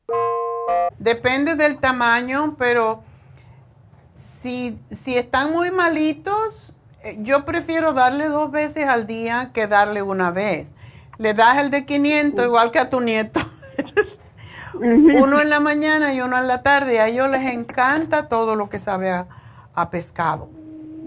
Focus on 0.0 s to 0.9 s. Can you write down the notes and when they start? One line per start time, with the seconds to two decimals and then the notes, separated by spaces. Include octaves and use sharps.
0.09 A#4 F5 C6
0.67 C5 F5 D6